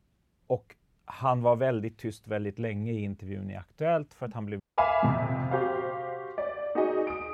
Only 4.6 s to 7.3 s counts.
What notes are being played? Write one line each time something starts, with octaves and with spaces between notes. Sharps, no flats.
E5 F5 G#5 B5 D6
F2 C3
F#4 G4 C5 F5
D5
D#4 F#4 G#4 D#5
D#6 D7